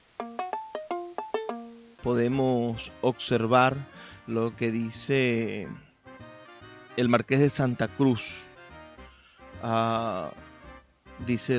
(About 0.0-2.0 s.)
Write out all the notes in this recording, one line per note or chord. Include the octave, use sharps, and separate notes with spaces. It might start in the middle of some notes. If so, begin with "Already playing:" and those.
A#3
F#4
A5
D#5
F4
A5
A4
A#3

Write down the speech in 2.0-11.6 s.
podemos observar lo que dice el marqués de Santa Cruz ah, dice